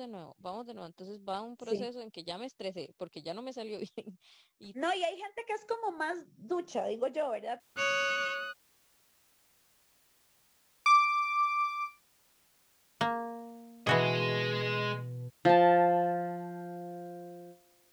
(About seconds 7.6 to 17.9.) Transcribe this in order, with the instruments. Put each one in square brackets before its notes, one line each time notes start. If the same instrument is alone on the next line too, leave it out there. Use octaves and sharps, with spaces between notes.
[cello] C#5 [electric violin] D#6 F#6
[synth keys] D6
[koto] A#3
[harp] B2 [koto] E3 F#4 G#4 [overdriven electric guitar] G#3 D#5
[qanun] F3 A5